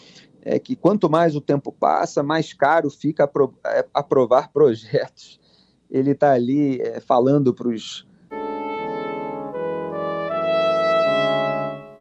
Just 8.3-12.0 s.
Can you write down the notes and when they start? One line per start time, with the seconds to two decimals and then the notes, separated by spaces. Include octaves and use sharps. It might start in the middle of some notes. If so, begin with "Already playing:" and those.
Already playing: D2 D3 G#3 C#4 A4
8.76 E2 D3 G#3 C#4
9.52 F#2 E3 G#3 B4
9.90 D5
10.28 F#2 E3 A3 E5
11.04 D2 C#3 G#3 C#4